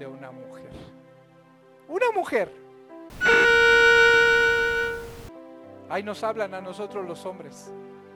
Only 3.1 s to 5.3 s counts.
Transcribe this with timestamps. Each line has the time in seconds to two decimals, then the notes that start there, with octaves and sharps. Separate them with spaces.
3.22 A#4 F#6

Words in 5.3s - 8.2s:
Ahí nos hablan a nosotros los hombres.